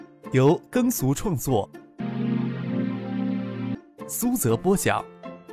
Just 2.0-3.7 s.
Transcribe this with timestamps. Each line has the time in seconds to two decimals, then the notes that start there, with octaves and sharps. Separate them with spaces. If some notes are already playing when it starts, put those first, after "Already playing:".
Already playing: C3 F3 G#3 A#3
2.61 A#2 G3 C4